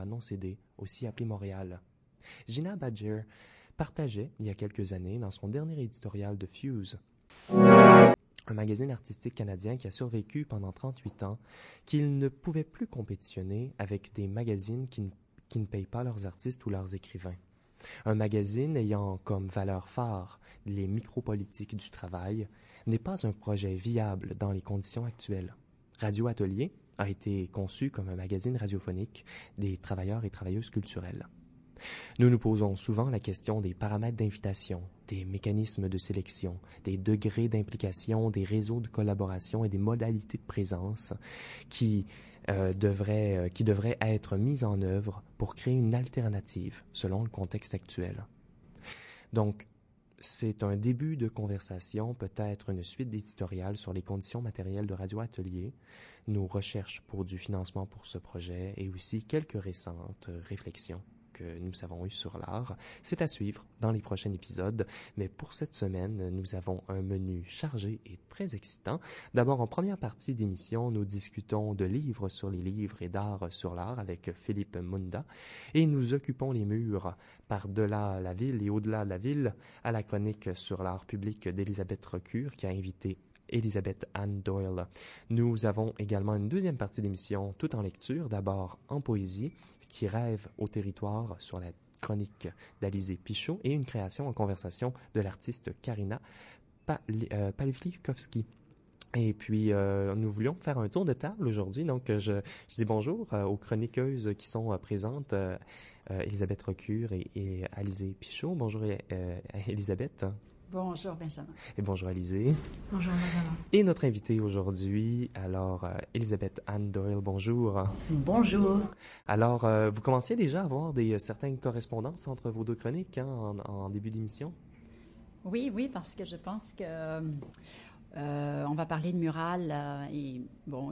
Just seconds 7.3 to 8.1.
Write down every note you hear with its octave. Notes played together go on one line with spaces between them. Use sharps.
B2 E3 G3 A#3 C#4 F#4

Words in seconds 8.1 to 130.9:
un magazine artistique canadien qui a survécu pendant 38 ans, qu'il ne pouvait plus compétitionner avec des magazines qui ne, payent pas leurs artistes ou leurs écrivains. Un magazine ayant comme valeur phare les micropolitiques du travail n'est pas un projet viable dans les conditions actuelles. Radio Atelier a été conçu comme un magazine radiophonique des travailleurs et travailleuses culturelles. Nous nous posons souvent la question des paramètres d'invitation, des mécanismes de sélection, des degrés d'implication, des réseaux de collaboration et des modalités de présence qui, euh, devraient, euh, qui devraient être mises en œuvre pour créer une alternative selon le contexte actuel. Donc, c'est un début de conversation, peut-être une suite d'éditorial sur les conditions matérielles de Radio Atelier, nos recherches pour du financement pour ce projet et aussi quelques récentes réflexions que nous avons eu sur l'art. C'est à suivre dans les prochains épisodes, mais pour cette semaine, nous avons un menu chargé et très excitant. D'abord, en première partie d'émission, nous discutons de livres sur les livres et d'art sur l'art avec Philippe Munda et nous occupons les murs par-delà la ville et au-delà de la ville à la chronique sur l'art public d'Elisabeth Recure qui a invité Elisabeth Anne Doyle. Nous avons également une deuxième partie d'émission tout en lecture, d'abord en poésie, qui rêve au territoire sur la chronique d'Alizé Pichot et une création en conversation de l'artiste Karina euh, Palivlikovski. Et puis, euh, nous voulions faire un tour de table aujourd'hui. Donc, je, je dis bonjour euh, aux chroniqueuses qui sont présentes, Elisabeth Recure et, et Alizé Pichot. Bonjour, Elisabeth. Bonjour Benjamin. Et bonjour Alizé. Bonjour Benjamin. Et notre invitée aujourd'hui, alors euh, Elisabeth Anne Doyle, bonjour. Bonjour. Alors, euh, vous commenciez déjà à avoir des euh, certaines correspondances entre vos deux chroniques hein, en, en, début d'émission? Oui, oui, parce que je pense que euh, on va parler de murales et bon,